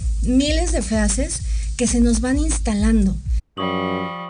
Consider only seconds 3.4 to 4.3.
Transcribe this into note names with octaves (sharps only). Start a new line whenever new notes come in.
F#2 F3 G3 C#6 D#6 F#7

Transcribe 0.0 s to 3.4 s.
miles de frases que se nos van instalando.